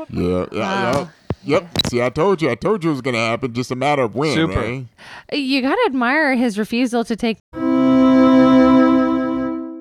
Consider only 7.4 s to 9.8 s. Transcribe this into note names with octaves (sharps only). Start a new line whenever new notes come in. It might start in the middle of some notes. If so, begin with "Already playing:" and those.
C4 E4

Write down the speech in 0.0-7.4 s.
with Yeah, yeah, yeah. Yep. See, I told you. I told you it was going to happen. Just a matter of when. Super. Right? You got to admire his refusal to take